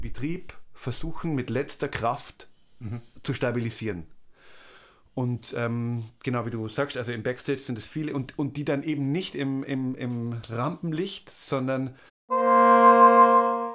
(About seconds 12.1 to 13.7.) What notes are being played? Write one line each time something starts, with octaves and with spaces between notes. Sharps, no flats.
A#3 C5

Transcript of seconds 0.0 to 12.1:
Betrieb versuchen mit letzter Kraft zu stabilisieren. Und ähm, genau wie du sagst, also im Backstage sind es viele und, und die dann eben nicht im, im, im Rampenlicht, sondern